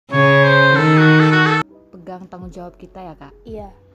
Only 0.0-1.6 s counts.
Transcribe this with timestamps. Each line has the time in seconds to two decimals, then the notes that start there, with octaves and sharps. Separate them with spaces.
0.11 C#3 C#5
0.44 C5
0.76 D#3 A4
0.98 F#4
1.20 A4
1.32 F#4
1.46 A4